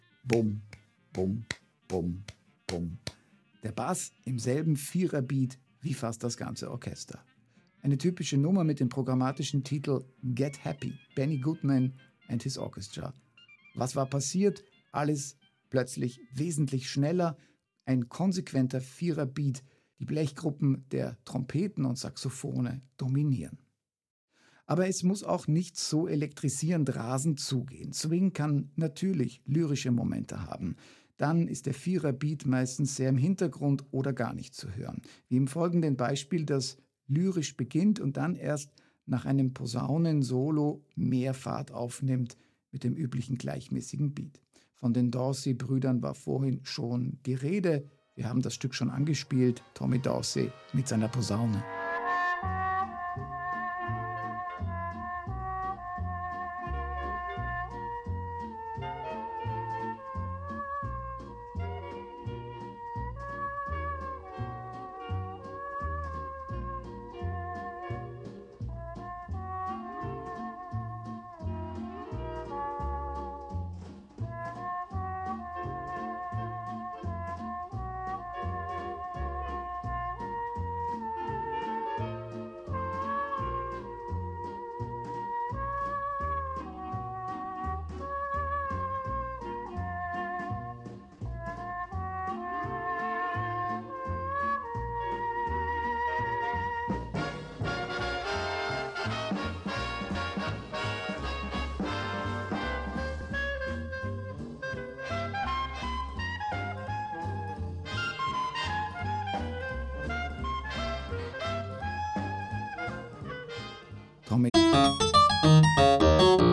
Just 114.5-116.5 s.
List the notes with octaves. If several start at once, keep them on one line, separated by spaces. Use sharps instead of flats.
E4
C#3
C#6
A4
D5
G#5
D#3
A#5
C#3
D#2
F#3
A#1